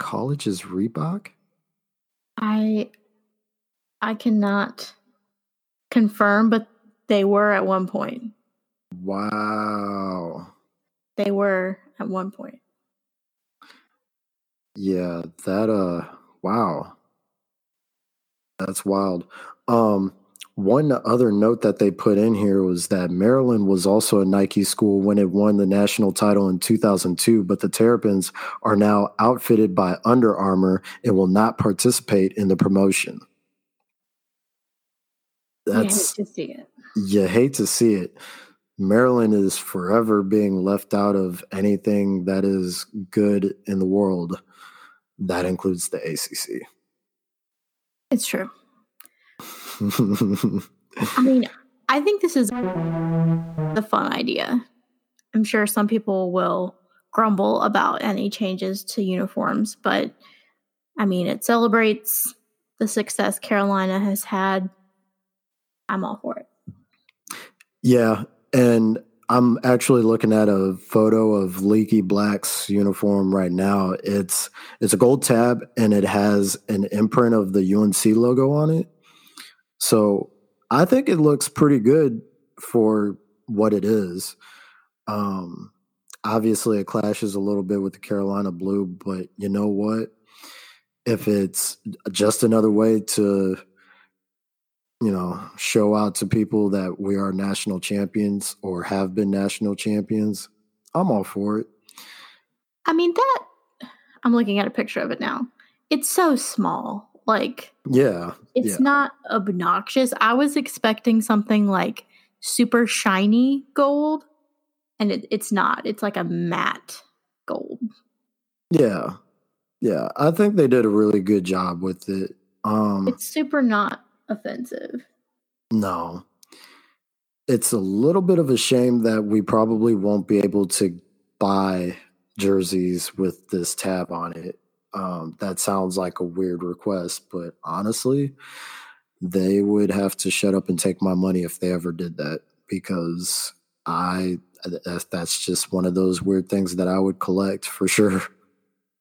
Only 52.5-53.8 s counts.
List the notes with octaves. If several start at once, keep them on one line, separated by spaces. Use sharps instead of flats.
B3
F#3
E3
D#3